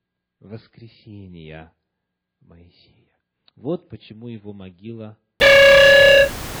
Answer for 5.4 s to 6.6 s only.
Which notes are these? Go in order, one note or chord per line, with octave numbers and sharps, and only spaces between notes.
C#5 D5